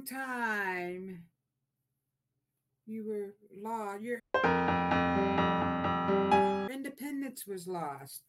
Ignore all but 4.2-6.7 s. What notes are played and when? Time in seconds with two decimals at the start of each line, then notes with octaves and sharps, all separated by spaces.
4.34 C5
4.44 F2 A#4
4.68 F2
4.91 F2
5.15 G3
5.38 F2
5.61 F2
5.84 F2
6.08 G3
6.31 G3 G#5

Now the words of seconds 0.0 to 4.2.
time you were lost. Your